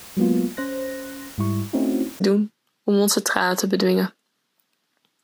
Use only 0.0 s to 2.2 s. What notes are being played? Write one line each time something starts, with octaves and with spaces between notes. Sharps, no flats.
F#3 G#3 A#3 B3 F4
C#4 C5 F#6 A#6
G#2 G3 E4 C#6
A3 C4 C#4 D#4 E4 F#4